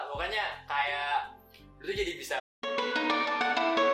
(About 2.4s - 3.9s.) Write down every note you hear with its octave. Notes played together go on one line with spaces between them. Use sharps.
C#5
B4
D#4
D5
A5
F#5
E4
C#5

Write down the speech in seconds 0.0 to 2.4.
pokoknya kayak lu tuh jadi bisa